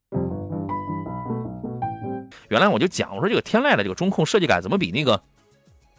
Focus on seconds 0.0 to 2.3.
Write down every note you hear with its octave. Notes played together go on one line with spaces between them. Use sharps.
F2 C3 G3
G1
G2 E3
G1 B5
G2 E3
B1
B2 A3
B1
B2 A3
A1 G5
A2 G3 C4